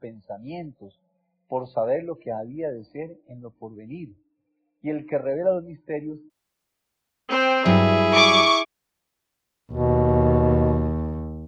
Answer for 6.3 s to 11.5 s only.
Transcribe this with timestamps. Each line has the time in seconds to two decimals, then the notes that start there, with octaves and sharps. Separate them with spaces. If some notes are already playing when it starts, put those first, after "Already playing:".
7.29 C4 C5 G5
7.65 G2 F#3 G3 E4 G#4
8.14 C#6 D6
9.72 D#2 B2